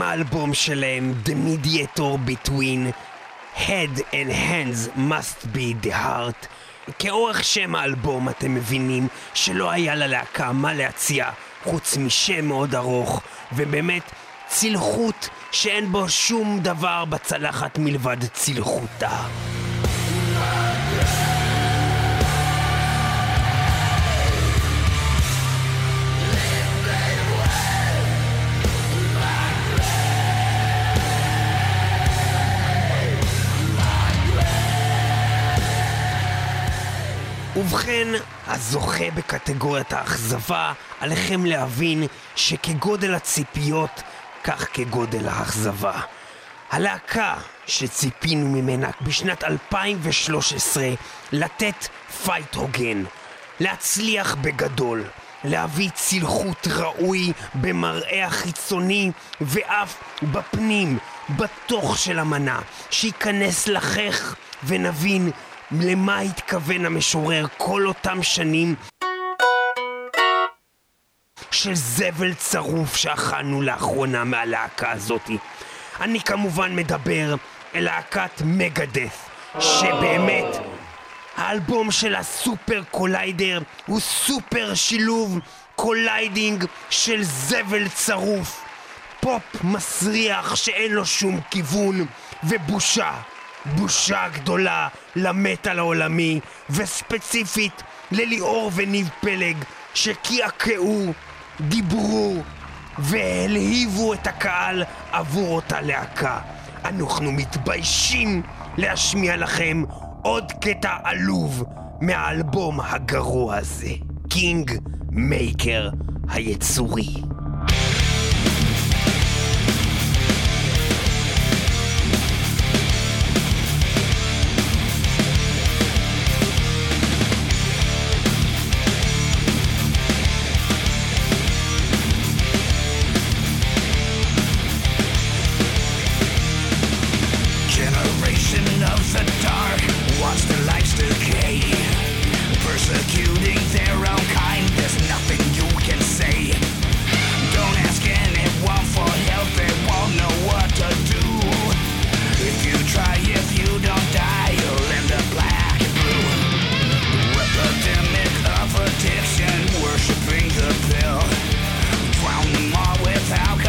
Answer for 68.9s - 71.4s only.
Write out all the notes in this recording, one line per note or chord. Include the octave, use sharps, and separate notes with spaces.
F#4
B4 F#5
B3
F#4 A#4 E5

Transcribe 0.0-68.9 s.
האלבום שלהם The Mediator Between Head and Hands Must Be the Heart. כאורך שם האלבום אתם מבינים שלא היה ללהקה מה להציע חוץ משם מאוד ארוך, ובאמת צלחות שאין בו שום דבר בצלחת מלבד צלחותה. ובכן, הזוכה בקטגוריית האכזבה, עליכם להבין שכגודל הציפיות, כך כגודל האכזבה. הלהקה שציפינו ממנה בשנת 2013 לתת פייט הוגן, להצליח בגדול, להביא צלחות ראוי במראה החיצוני ואף בפנים, בתוך של המנה, שייכנס לחך ונבין למה התכוון המשורר כל אותם שנים